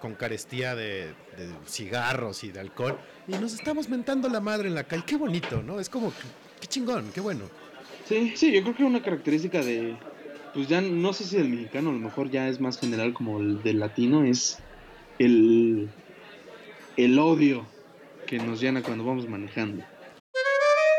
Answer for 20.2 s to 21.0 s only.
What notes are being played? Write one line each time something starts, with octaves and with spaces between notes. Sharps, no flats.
C5
C#5
D5
D#5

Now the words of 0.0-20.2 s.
con carestía de, de cigarros y de alcohol, y nos estamos mentando la madre en la calle. Qué bonito, ¿no? Es como, qué chingón, qué bueno. Sí, sí, yo creo que una característica de, pues ya no sé si del mexicano, a lo mejor ya es más general como el del latino, es el, el odio que nos llena cuando vamos manejando.